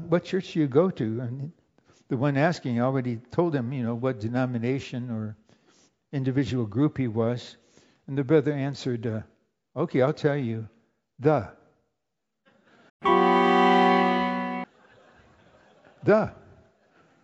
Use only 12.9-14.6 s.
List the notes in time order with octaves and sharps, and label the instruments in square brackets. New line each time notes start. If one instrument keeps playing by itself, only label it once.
[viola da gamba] F#3 B3 [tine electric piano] F4 B5 C#6 [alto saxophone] G4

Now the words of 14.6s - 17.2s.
The.